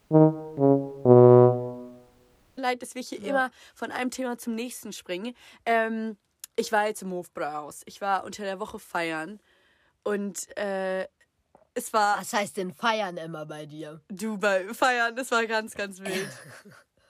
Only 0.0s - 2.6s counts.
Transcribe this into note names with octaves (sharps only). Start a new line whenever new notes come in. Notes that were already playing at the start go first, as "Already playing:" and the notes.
D#3
C#3
B2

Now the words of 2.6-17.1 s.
leid, dass wir hier immer von einem Thema zum nächsten springen. Ähm, ich war jetzt im Hofbrauhaus. Ich war unter der Woche feiern. Und äh, es war Was heißt denn feiern immer bei dir? du bei feiern. Das war ganz, ganz wild.